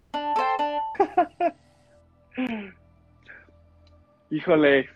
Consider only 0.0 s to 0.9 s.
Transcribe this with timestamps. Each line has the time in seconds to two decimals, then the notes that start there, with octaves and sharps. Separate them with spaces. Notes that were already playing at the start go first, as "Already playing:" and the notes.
0.14 D4
0.36 A4 C5 G5
0.59 D4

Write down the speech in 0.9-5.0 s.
Híjole,